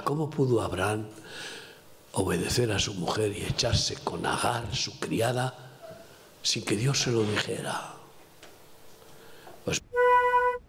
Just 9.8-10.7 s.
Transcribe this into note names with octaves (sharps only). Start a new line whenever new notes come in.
B4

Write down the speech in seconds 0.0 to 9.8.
¿cómo pudo Abraham obedecer a su mujer y echarse con Agar, su criada, sin que Dios se lo dijera? Pues